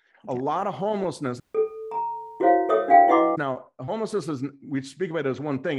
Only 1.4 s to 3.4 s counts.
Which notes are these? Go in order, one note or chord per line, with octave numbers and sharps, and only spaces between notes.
A4
A#5
E4 F#4 A#4 C5 C#5 F5
A4 A#4 C#5 E5 D#6 E6
D4 F#4 F5 G5
E4 B4 D#5 F#5 C6 D6